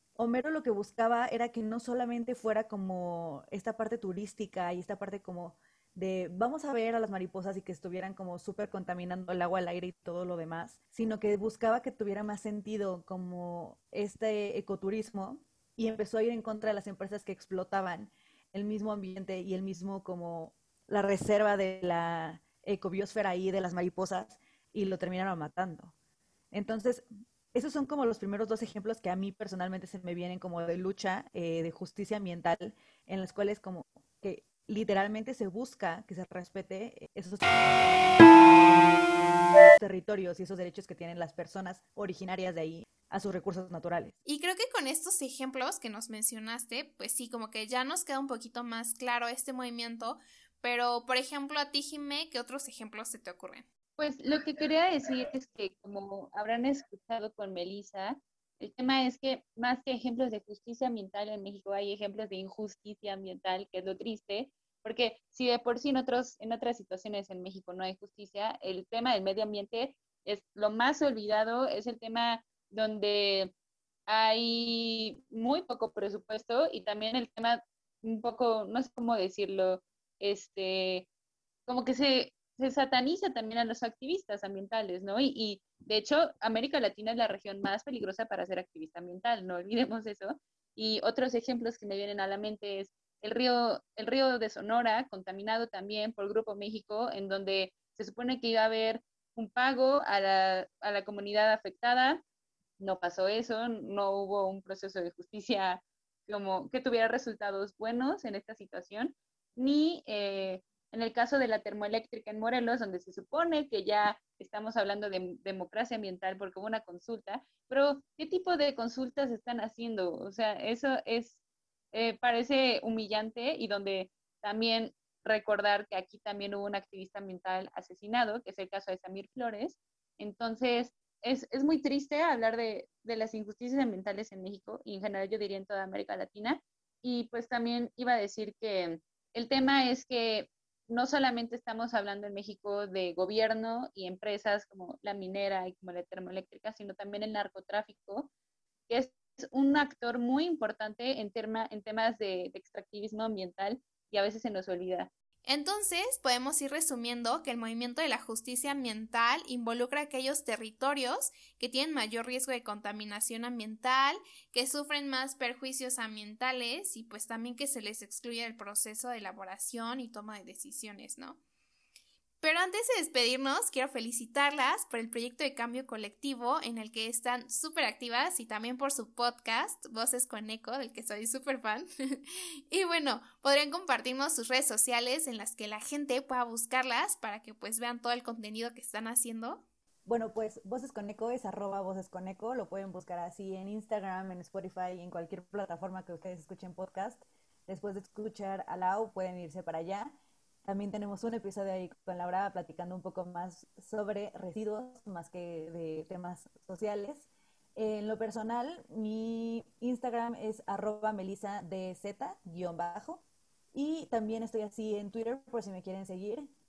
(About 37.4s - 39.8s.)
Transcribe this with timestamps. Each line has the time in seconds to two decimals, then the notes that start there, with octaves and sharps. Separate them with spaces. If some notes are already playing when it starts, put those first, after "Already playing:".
37.43 F#4 F5
38.20 E4 F4 A5
39.53 D5 E5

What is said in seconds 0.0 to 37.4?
Homero lo que buscaba era que no solamente fuera como esta parte turística y esta parte como de vamos a ver a las mariposas y que estuvieran como súper contaminando el agua, el aire y todo lo demás, sino que buscaba que tuviera más sentido como este ecoturismo y empezó a ir en contra de las empresas que explotaban el mismo ambiente y el mismo como la reserva de la ecobiosfera ahí de las mariposas y lo terminaron matando. Entonces, esos son como los primeros dos ejemplos que a mí personalmente se me vienen como de lucha eh, de justicia ambiental, en las cuales como que literalmente se busca que se respete esos